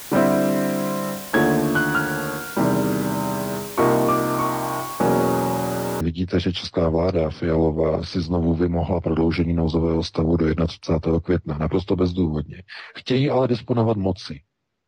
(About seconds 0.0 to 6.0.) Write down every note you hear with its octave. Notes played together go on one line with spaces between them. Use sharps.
D3 G3 C4 E4
D#2 D3 F3 A3 G#6
F#6
F6
E2 C3 D#3 G3
C2 C3 F3 A#3 D#4 C#6
D6
C#6
E2 B2 F#3 A#3 C#4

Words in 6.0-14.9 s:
Vidíte, že česká vláda Fialová si znovu vymohla prodloužení nouzového stavu do 31. května. Naprosto bezdůvodně. Chtějí ale disponovat moci.